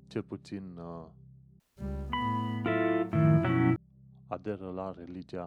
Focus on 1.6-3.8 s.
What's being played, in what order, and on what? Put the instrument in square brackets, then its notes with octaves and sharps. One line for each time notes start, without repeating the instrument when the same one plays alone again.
[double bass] C#2 G3
[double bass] A2 B3 [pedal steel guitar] B5
[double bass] F#3 [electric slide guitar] E4 A4 E5 [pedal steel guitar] F4
[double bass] F#2 F3 [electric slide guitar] A2 D#3 [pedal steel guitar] E4
[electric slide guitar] B2 E4 [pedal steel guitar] F#3 C#4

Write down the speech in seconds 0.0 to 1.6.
cel puțin uh,